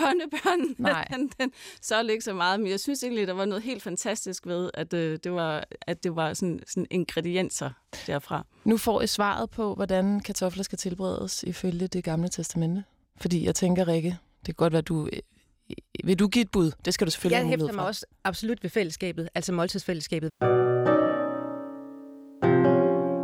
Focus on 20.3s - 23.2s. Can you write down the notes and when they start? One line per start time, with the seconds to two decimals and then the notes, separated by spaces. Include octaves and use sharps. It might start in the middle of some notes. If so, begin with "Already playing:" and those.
20.41 B2 D5
20.85 C#4 D#4 A4 D5
22.42 C3 F3
22.64 C#4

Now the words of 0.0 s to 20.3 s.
børnebørn. Nej. Den, den så ikke så meget, men jeg synes egentlig, der var noget helt fantastisk ved, at øh, det var, at det var sådan, sådan ingredienser derfra. Nu får I svaret på, hvordan kartofler skal tilberedes ifølge det gamle testamente. Fordi jeg tænker, Rikke, det kan godt være, du vil du give et bud? Det skal du selvfølgelig Jeg have hæfter mulighed mig også absolut ved fællesskabet, altså måltidsfællesskabet.